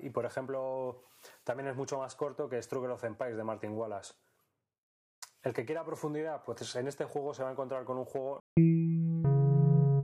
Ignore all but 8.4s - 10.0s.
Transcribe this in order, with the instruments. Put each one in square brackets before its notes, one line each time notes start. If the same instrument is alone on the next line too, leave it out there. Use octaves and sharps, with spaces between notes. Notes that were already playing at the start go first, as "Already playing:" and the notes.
[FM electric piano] E3
[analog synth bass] C#3